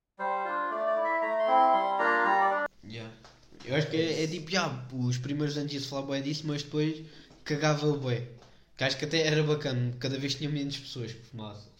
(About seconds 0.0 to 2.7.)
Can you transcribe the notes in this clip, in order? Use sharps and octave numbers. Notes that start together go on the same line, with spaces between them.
G3 C5
D4 F4
A3 D5
D5
E4
E5
A3 A#5
C6
C4 E4
C6
G3 C6
A#3 D4 F4 A#5
G3 A#5
D5
D4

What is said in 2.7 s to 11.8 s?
Yeah. Eu acho que é, é tipo, já, os primeiros anos ia-se falar bué disso, mas depois cagava o bué. Que acho que até era bacana, cada vez tinha menos pessoas que fumassem.